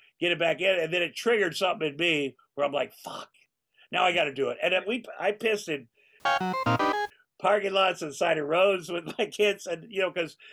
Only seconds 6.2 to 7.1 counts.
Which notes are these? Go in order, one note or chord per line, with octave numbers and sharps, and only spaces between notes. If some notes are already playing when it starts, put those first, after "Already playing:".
C#5 F5 G5 G#5
F#3
C5
A#2 C4 D#4 F5
D4 D#4 G4 B4
G#4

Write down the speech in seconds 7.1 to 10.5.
parking lots and side of roads with my kids, and you know because